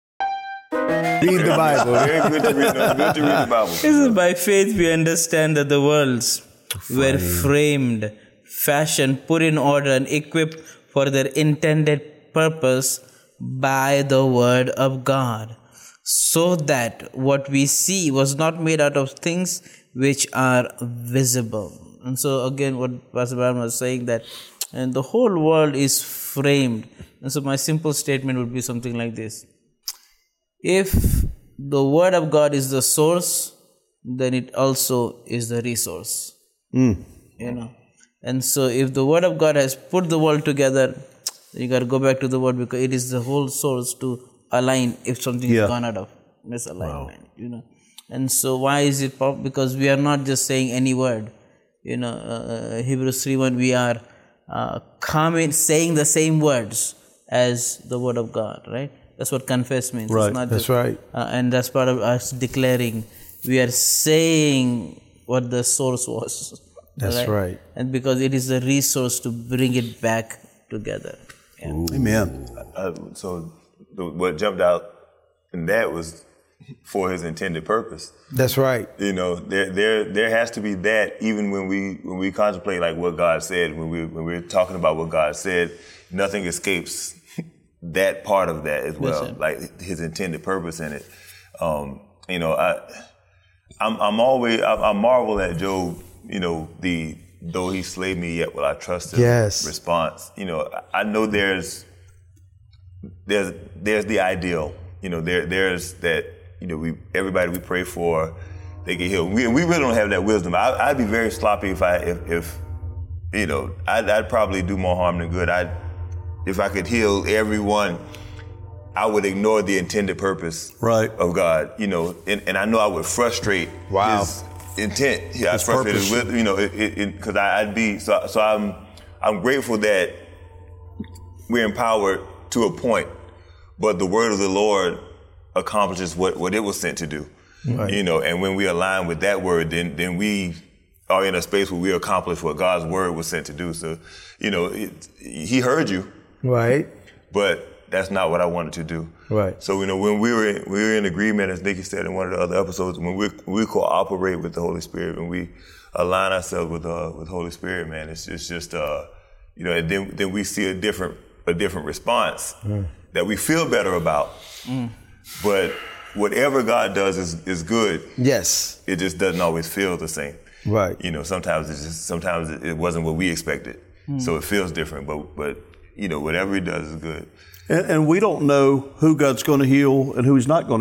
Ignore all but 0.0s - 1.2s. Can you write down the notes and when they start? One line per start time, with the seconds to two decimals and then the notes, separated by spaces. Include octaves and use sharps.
0.20 G5
0.72 C4 D#4 B4
0.88 E3 D#5
1.03 F5